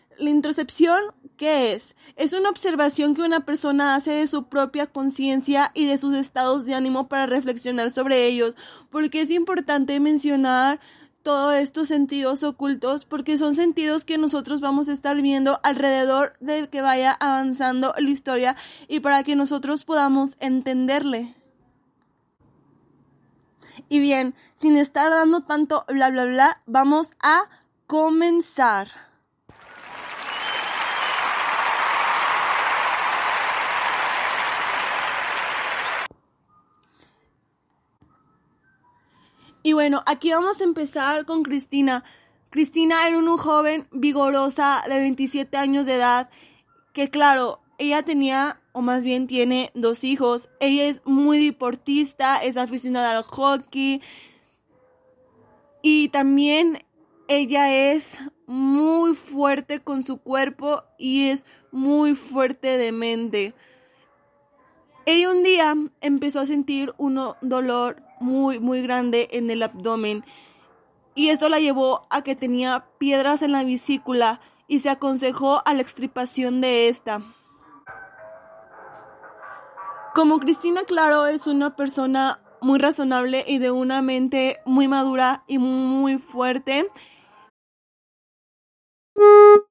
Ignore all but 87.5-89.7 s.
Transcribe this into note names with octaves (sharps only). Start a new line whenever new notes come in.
G#4